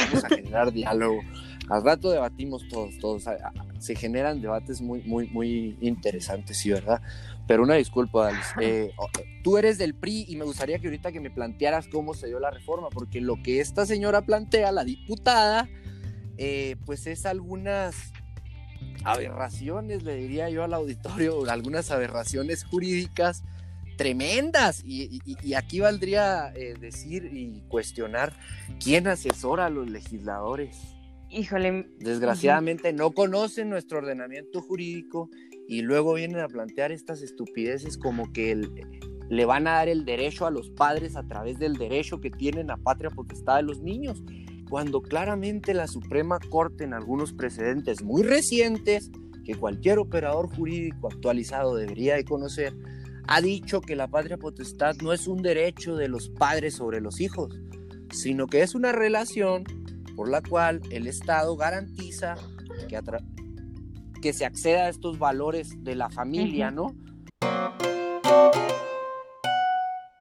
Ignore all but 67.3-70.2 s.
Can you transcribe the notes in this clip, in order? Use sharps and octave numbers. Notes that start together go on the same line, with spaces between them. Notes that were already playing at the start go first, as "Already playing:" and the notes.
F#3 A#3 C4
F4 C5
C4 D4 D#4 F#4
D#4 F4 G#4
C5
F#5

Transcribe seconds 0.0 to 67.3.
vamos a generar diálogo. Al rato debatimos todos, todos. Se generan debates muy, muy, muy interesantes, sí, ¿verdad? Pero una disculpa, Alice. Eh, tú eres del PRI y me gustaría que ahorita que me plantearas cómo se dio la reforma, porque lo que esta señora plantea, la diputada, eh, pues es algunas aberraciones, le diría yo al auditorio, algunas aberraciones jurídicas tremendas. Y, aquí valdría eh, decir y cuestionar quién asesora a los legisladores. Híjole. Desgraciadamente no conocen nuestro ordenamiento jurídico y luego vienen a plantear estas estupideces como que le van a dar el derecho a los padres a través del derecho que tienen a patria potestad de los niños cuando claramente la Suprema Corte en algunos precedentes muy recientes, que cualquier operador jurídico actualizado debería de conocer, ha dicho que la patria potestad no es un derecho de los padres sobre los hijos, sino que es una relación por la cual el Estado garantiza que, que se acceda a estos valores de la familia, ¿no?